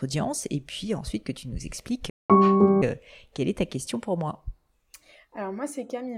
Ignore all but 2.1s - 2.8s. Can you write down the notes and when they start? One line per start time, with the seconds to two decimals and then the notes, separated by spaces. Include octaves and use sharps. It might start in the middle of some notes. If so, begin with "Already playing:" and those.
2.30 G3 C#6
2.60 G3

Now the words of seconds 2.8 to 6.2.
euh, quelle est ta question pour moi. Alors moi c'est Camille